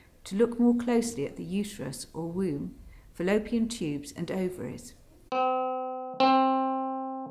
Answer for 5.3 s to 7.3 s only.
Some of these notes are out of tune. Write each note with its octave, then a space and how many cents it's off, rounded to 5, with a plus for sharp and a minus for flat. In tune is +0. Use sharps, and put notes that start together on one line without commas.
C4 -35
C4 +15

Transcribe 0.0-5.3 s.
to look more closely at the uterus or womb, fallopian tubes, and ovaries.